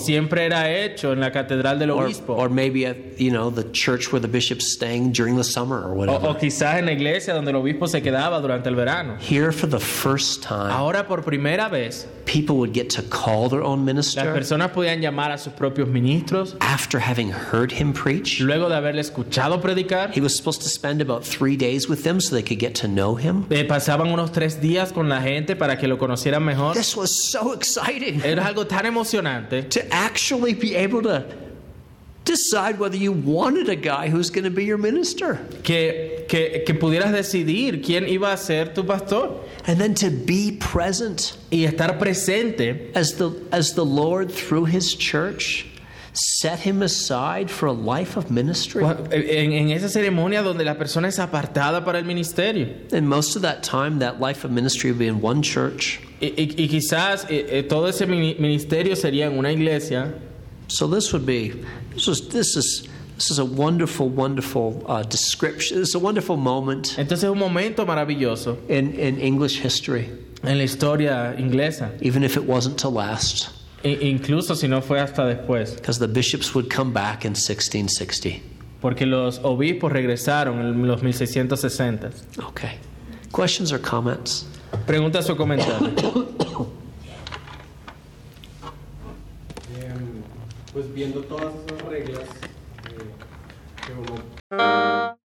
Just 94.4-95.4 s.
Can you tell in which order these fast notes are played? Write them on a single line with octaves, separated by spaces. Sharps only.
G3 A#3 G#2